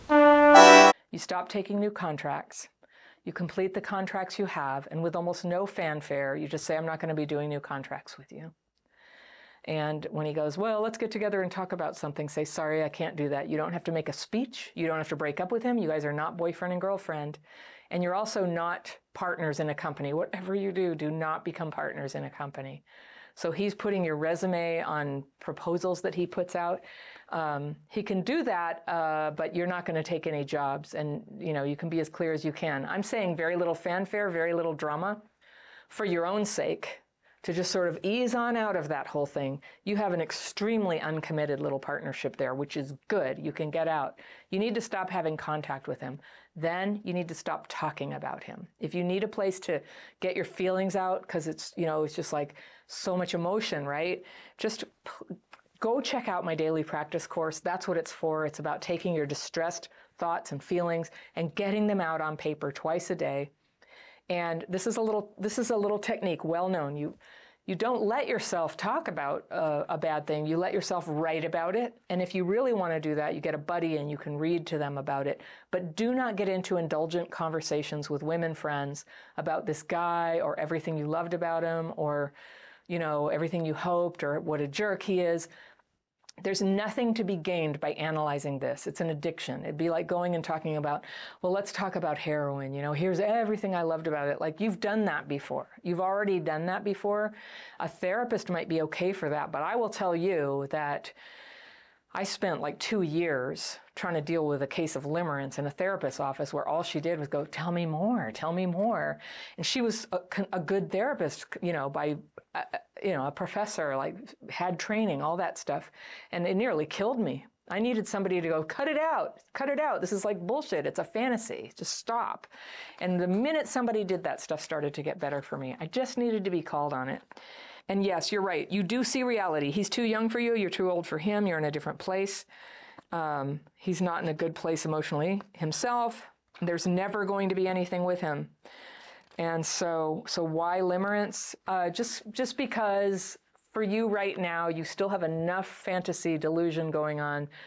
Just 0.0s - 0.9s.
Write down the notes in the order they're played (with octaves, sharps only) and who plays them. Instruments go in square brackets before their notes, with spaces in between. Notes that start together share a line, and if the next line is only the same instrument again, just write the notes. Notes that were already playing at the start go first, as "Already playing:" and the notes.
[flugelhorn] D4
[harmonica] G3 E4 E5 [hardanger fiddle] F#4 B4 [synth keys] G5